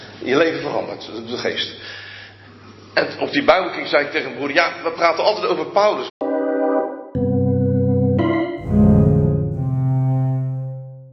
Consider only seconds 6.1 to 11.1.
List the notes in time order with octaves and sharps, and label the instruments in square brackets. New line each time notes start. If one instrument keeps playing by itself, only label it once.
[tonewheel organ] C#4 D#4 G4 B4
G2 C3 B3
D4 E4 F4 B5 C6
[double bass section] A1 F2 D3 F3 G#3
C3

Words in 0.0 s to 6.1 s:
Je leven verandert, de geest. En op die Bijbelking zei ik tegen een broeder, ja, we praten altijd over Paulus,